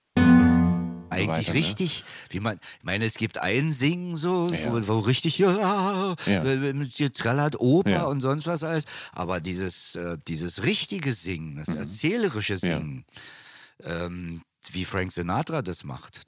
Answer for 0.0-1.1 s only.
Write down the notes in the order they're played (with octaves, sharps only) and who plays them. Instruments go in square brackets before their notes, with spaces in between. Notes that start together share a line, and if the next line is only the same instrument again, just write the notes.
[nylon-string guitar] F2 B3
F2